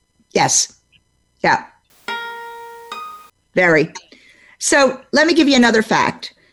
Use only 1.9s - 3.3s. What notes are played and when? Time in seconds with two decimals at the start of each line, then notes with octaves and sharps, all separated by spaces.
2.08 A#4
2.92 D#6